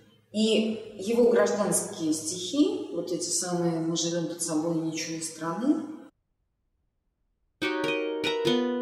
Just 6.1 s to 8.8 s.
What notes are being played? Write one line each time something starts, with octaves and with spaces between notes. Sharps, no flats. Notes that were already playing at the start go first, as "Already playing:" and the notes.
D#4 F#4 G4 C#5
A#4 D#5
A#4 B4 E5 A#5
B3 F4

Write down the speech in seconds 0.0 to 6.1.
И его гражданские стихи, вот эти самые «Мы живем под собой ничего страны»,